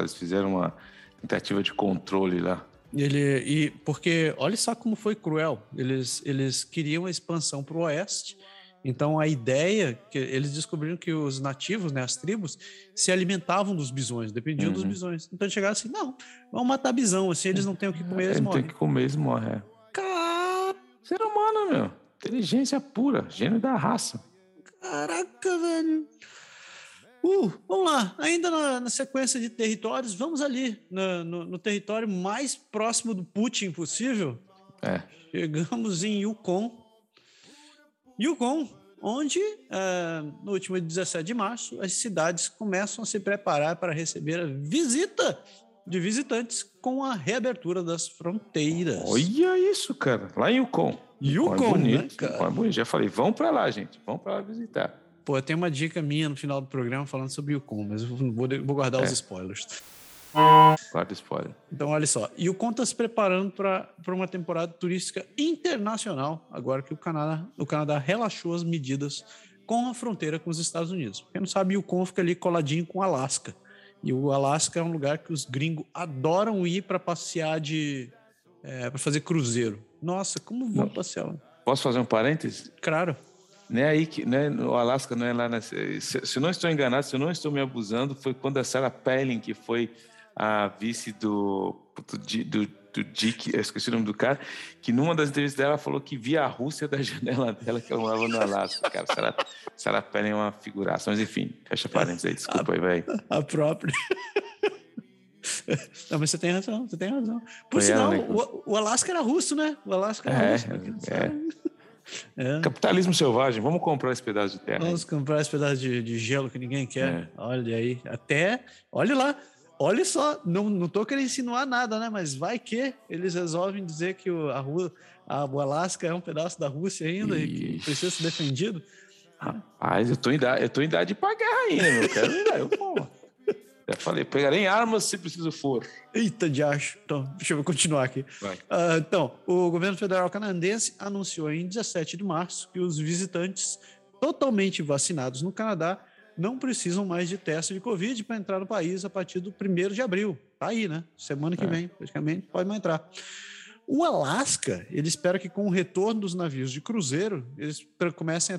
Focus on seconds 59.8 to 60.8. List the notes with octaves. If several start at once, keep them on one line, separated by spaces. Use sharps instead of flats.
D#3 B5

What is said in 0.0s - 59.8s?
Eles fizeram uma tentativa de controle lá. Ele, e porque olha só como foi cruel. Eles, eles queriam a expansão para o oeste. Então a ideia que eles descobriram que os nativos, né, as tribos, se alimentavam dos bisões, dependiam uhum. dos bisões. Então chegaram assim, não, vamos matar bisão, assim eles não têm o que comer, eles é, morrem. Tem que comer, eles morrem. É. Cara, ser humano, meu, inteligência pura, gênio da raça. Caraca, velho. Uh, vamos lá, ainda na, na, sequência de territórios, vamos ali no, no, no, território mais próximo do Putin possível. É. Chegamos em Yukon. Yukon, onde uh, no último 17 de março as cidades começam a se preparar para receber a visita de visitantes com a reabertura das fronteiras. Olha isso, cara, lá em Yukon. Yukon, é bonito, né, cara? É bonito. Já falei, vão para lá, gente, vão para lá visitar. Pô, tem uma dica minha no final do programa falando sobre o Yukon, mas eu vou, vou guardar é, os spoilers.